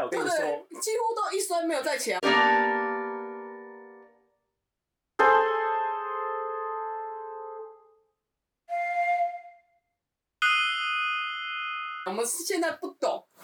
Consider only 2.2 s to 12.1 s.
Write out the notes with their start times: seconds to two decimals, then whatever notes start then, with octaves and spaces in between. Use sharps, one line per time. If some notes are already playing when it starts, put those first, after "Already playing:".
2.23 A#3 B3 D4 G4 A#4
5.19 G#4 A4 C5 G#5
8.70 F5
10.42 D#6 E6 F#6 C7 D#7 G7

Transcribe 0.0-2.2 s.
我跟你说，几乎都一摔没有再起来。